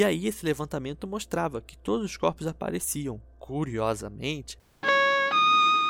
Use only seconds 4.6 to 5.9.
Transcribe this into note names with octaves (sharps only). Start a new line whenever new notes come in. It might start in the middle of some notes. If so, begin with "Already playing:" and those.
C#5
D#6